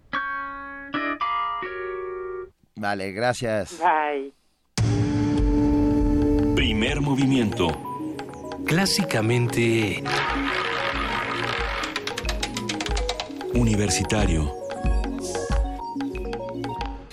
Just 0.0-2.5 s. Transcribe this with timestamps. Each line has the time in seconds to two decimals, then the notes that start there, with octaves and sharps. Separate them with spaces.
0.13 C#4 C#6 G6
0.94 D4 E4 G#4 D5 D#5
1.21 G#4 F5 A#5 B5 D6
1.62 F#4 G4 A#4 C#5